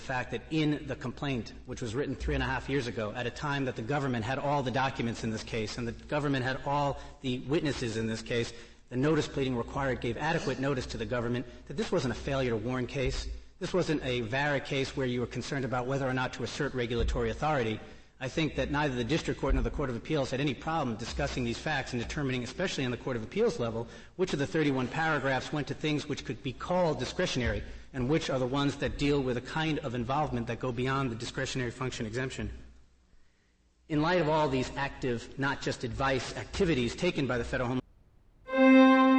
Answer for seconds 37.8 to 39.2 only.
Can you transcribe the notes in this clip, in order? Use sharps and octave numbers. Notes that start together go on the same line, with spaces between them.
C4 C5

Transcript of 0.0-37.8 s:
fact that in the complaint, which was written three and a half years ago, at a time that the government had all the documents in this case and the government had all the witnesses in this case, the notice pleading required gave adequate notice to the government that this wasn't a failure to warn case. This wasn't a VARA case where you were concerned about whether or not to assert regulatory authority. I think that neither the district court nor the court of appeals had any problem discussing these facts and determining, especially on the court of appeals level, which of the 31 paragraphs went to things which could be called discretionary and which are the ones that deal with a kind of involvement that go beyond the discretionary function exemption. In light of all these active, not just advice activities taken by the Federal Home